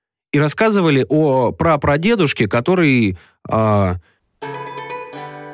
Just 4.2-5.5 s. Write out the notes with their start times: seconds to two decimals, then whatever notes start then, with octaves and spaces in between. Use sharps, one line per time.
4.42 C#3 F3 A#3 A4
4.54 B4
4.66 B4
4.77 A4
4.90 B4
5.13 D3 G3 B3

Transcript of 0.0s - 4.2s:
и рассказывали о прапрадедушке, который а,